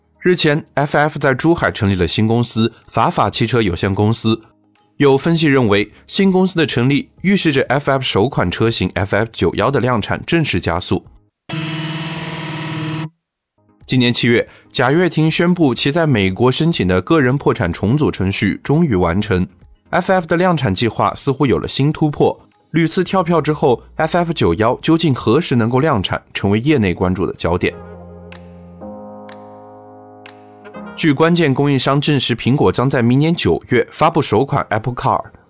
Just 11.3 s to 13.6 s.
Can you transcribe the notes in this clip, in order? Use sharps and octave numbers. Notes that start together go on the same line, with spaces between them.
D#3 E4